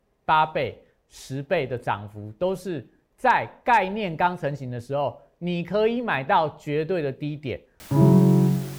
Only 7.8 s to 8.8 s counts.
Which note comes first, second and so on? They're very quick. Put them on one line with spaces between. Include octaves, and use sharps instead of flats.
C#3 E3 F#3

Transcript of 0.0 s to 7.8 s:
八倍、十倍的涨幅都是。在概念刚成型的时候，你可以买到绝对的低点。